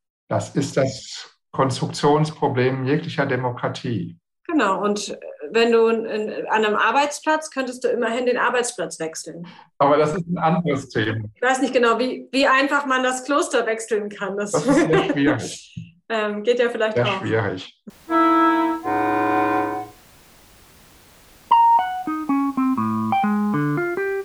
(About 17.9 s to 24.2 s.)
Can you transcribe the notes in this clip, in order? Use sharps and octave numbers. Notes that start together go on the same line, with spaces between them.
A#3 D#4 E4
C#2 A2 D#4 F4 F#5
A#5
F#5
D#4
C#4
C4
A2
G5
G#3
D3
F4
G4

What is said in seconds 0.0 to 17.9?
Das ist das Konstruktionsproblem jeglicher Demokratie. Genau, und wenn du in, an einem Arbeitsplatz, könntest du immerhin den Arbeitsplatz wechseln. Aber das ist ein anderes Thema. Ich weiß nicht genau, wie, wie einfach man das Kloster wechseln kann. Das, das ist sehr schwierig. Ähm, geht ja vielleicht Sehr auch. schwierig.